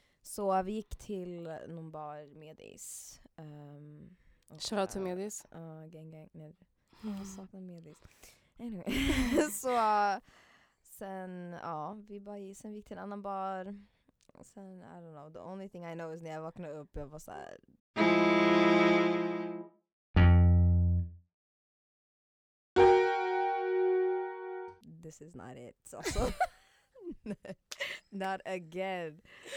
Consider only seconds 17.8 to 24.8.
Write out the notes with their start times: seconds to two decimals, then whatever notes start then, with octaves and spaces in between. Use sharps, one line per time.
17.96 F3 G#3 E4
20.16 F2
22.76 F#4 A#4 G5